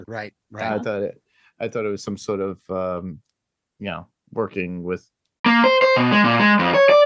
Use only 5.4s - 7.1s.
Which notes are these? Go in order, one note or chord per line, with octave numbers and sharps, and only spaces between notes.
A#3
C5
C5
B2
G#3
A#2
G#3
F2
C#5
D5